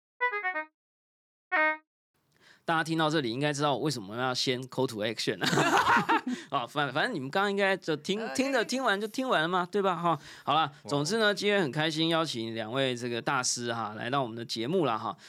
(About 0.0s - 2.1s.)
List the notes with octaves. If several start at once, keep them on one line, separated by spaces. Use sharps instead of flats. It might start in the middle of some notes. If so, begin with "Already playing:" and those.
B4
G#4
F#4
D#4
F#4
D#4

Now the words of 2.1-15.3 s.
大家听到这里应该知道为什么要先 call to action 啊，反反正你们刚刚应该就听听着听完就听完了嘛，对吧？哈，好了，总之呢，今天很开心邀请两位这个大师哈来到我们的节目了哈。